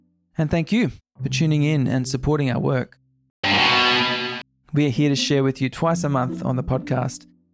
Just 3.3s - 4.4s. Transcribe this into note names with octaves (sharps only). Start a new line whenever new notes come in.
G2
A#2
B2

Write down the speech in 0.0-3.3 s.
And thank you for tuning in and supporting our work.